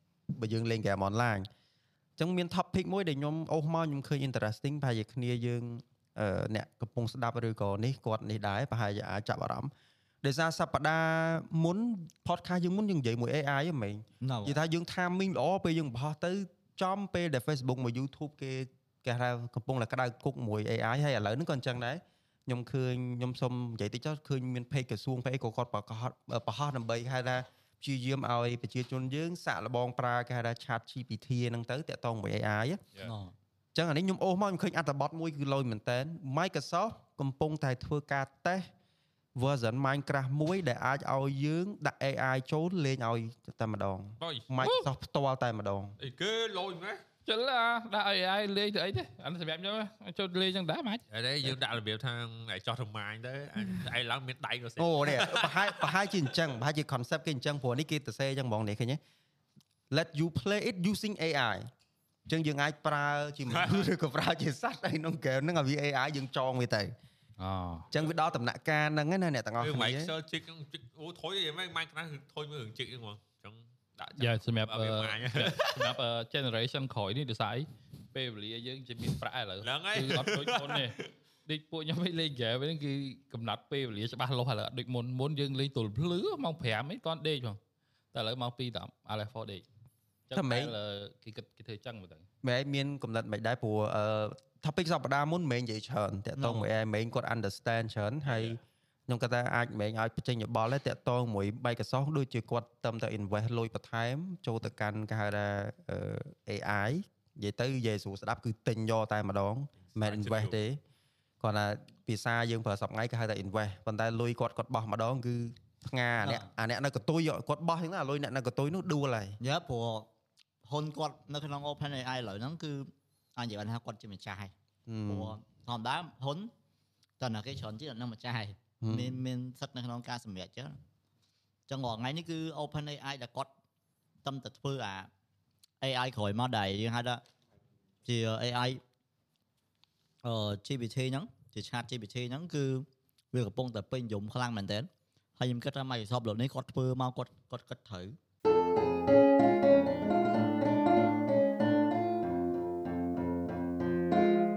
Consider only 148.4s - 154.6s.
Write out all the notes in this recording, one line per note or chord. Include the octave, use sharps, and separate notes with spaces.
F2 A4
F2 G#4
C#4 G#4
G#3 F4
C#4
F2
D4
G#3
F4
F4
A2 D4
C#4
G#3 D4
F4
A2 D4
G#3 C#4
A2 D4
A2 F4
F2
F2
F2
F2
F2
F3
G#3 F4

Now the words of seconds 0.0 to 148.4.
បើយើងលេង game online អញ្ចឹងមាន topic មួយដែលខ្ញុំអូសមកខ្ញុំឃើញ interesting ប្រហែលជាគ្នាយើង អឺអ្នកកំពុងស្ដាប់ឬក៏នេះគាត់នេះដែរប្រហែលជាអាចចាប់អារម្មណ៍ដោយសារសប្តាហ៍មុន podcast យើងមុនយើងនិយាយមួយ AI ហ្មង ណ៎និយាយថាយើង timing ល្អពេលយើងបង្ហោះទៅ ចំពេលដែល Facebook មក YouTube គេ គេហៅកំពុងតែក្តៅគុកមួយ AI ហើយឥឡូវហ្នឹងក៏អញ្ចឹងដែរ ខ្ញុំឃើញខ្ញុំសុំនិយាយតិចចុះឃើញមាន page ក្រសួង page ក៏គាត់ប្រកាស ប្រហោះដើម្បីហៅថា ព្យាយាមឲ្យប្រជាជនយើងសាកល្បងប្រើគេហៅថា Chat GPT ហ្នឹងទៅតាក់ទងមួយ AI ហ៎ណ៎ អញ្ចឹងអានេះខ្ញុំអូសមកខ្ញុំឃើញអត្ថបទមួយគឺលយមែនតើ Microsoft កំពុងតែធ្វើការតេស្ត version Minecraft មួយដែលអាចឲ្យយើងដាក់ AI ចូលលេងឲ្យ តែម្ដងបយ Microsoft ផ្ទាល់តែម្ដងអីគេលយម៉េច ចុះឡា ដាក់ AI លេងទៅអីទេអានេះសម្រាប់ខ្ញុំ ចូលលេងចឹងដែរម៉េចអីយើងដាក់របៀបថាឲ្យចោះរមាញទៅ ឯងឡើងមានដៃក៏សេអូនេះប្រហែលប្រហែលជាអញ្ចឹងប្រហែលជា concept គេអញ្ចឹងព្រោះនេះគេទៅសេអញ្ចឹងហ្មងនេះឃើញទេ Let you play it using AI អញ្ចឹងយើងអាចប្រើជាមនុស្សឬក៏ប្រើជាសត្វអីក្នុង game ហ្នឹងឲ្យវា AI យើងចងវាទៅ អូ អញ្ចឹងវាដល់ដំណាក់កាលហ្នឹងណាអ្នកទាំងអស់គឺគ្នា Microsoft ជីក ជីកអូថយអីម៉េច Minecraft គឺថយមើលរឿងជីកហ្នឹងហ្មងអញ្ចឹង ដាក់យ៉ាសម្រាប់ឲ្យវាមាញសម្រាប់ generation ក្រោយនេះដោយសារអី ពេលវេលាយើងជាមានប្រាក់ឥឡូវហ្នឹងហើយគឺអត់ដូចមុនទេ ដូចពួកខ្ញុំលេង game ហ្នឹងគឺ កំណត់ពេលវេលាច្បាស់លាស់ឥឡូវអត់ដូចមុនមុនយើងលេងទល់ភ្លឺម៉ោង5អីតន់ដេកផង តែឥឡូវម៉ោង2ដល់ Alpha 4ដេក ចឹងតែគេគិតគេធ្វើចឹងមើលទៅមែនមានកំណត់មិនដែរព្រោះអឺ topic សប្តាហ៍មុនមិនមែននិយាយច្រើនតាក់ទងមួយ AI មិនមែនគាត់ understand ច្រើនហើយ ខ្ញុំគាត់ថាអាចមិនមែនឲ្យបញ្ចេញយោបល់ទេតាក់ទងមួយ Microsoft ដូចជាគាត់តឹមតែ invest លុយបន្ថែម ចូលទៅកាន់គេហៅថាអឺ AI និយាយទៅនិយាយស្រួលស្ដាប់គឺទិញយកតែម្ដង មិនមែន invest ទេ គាត់ថា ភាសាយើងប្រើសប្ងៃគេហៅថា invest ប៉ុន្តែលុយគាត់គាត់បោះម្ដងគឺ ផ្ងាអាអ្នកអាអ្នកនៅកតុយគាត់បោះអញ្ចឹងណាលុយអ្នកនៅកតុយនោះដួលហើយយើព្រោះ ហ៊ុនគាត់នៅក្នុង Open AI ឥឡូវហ្នឹងគឺ អាចនិយាយបានថាគាត់ជាម្ចាស់ហើយព្រោះធម្មតាហ៊ុនតើណាគេច្រើនជាងនៅម្ចាស់ហើយមានមានសិទ្ធិនៅក្នុងការសម្រេចចឹង ចឹងរាល់ថ្ងៃនេះគឺ Open AI ដែលគាត់ តឹមតែធ្វើអា AI ក្រោយមកដែលយើងហៅថា ជា AI អឺ GPT ហ្នឹងជា Chat GPT ហ្នឹងគឺ វាកំពុងតែពេញនិយមខ្លាំងមែនទែន ហើយខ្ញុំគិតថា Microsoft លោកនេះគាត់ធ្វើមកគាត់គាត់គិតត្រូវ